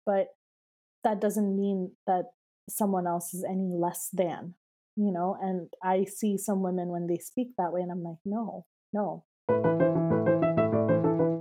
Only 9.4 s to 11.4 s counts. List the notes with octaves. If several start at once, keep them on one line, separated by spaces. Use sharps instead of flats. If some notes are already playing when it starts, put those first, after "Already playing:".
A2 B4
E3 B4
E3 C5
E3
A2 B4
E3 C5
E3 E5
A2 E5
A2 D5
E3 C5
E3 A4
E3 B4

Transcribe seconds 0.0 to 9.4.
But that doesn't mean that someone else is any less than, you know? And I see some women when they speak that way, and I'm like, no, no,